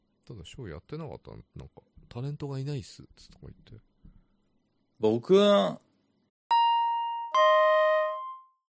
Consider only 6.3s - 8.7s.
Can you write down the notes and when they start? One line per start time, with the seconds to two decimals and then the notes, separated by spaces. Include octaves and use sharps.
6.51 A#5
7.35 D#5 C6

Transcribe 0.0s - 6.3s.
ただ、ショーやってなかった。なんか、タレントがいないっす、つとか言って。僕は、